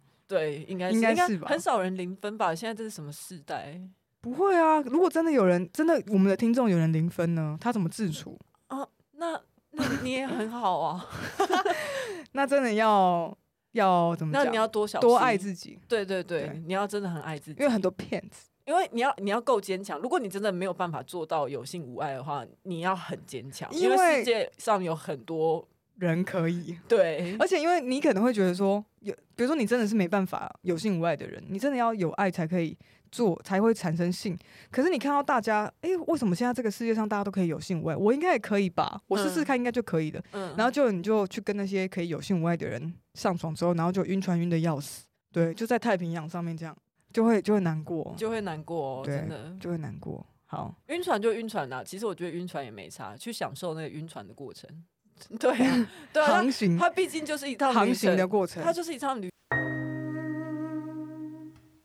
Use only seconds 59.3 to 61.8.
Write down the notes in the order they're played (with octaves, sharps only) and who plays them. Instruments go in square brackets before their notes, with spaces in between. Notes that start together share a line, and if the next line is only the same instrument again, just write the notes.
[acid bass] C3 [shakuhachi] D#4 [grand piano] A#6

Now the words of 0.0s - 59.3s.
对，应该应该是吧。很少人零分吧？现在这是什么时代？不会啊！如果真的有人真的我们的听众有人零分呢？他怎么自处啊？那那你也很好啊。那真的要要怎么讲？那你要多小多爱自己。对对对，对，你要真的很爱自己，因为很多骗子因为你要你要够坚强。如果你真的没有办法做到有性无爱的话，你要很坚强，因为世界上有很多人可以。对，而且因为你可能会觉得说，有比如说你真的是没办法有性无爱的人，你真的要有爱才可以做，才会产生性。可是你看到大家，哎、欸，为什么现在这个世界上大家都可以有性无爱？我应该也可以吧？我试试看，应该就可以的。嗯，然后就你就去跟那些可以有性无爱的人上床之后，然后就晕船晕的要死。对，就在太平洋上面这样。就会就会难过，就会难过，哦，真的就会难过。好，晕船就晕船啦。其实我觉得晕船也没差，去享受那个晕船的过程。对啊，对啊， 航行，它毕竟就是一趟航行的过程，它就是一趟旅程。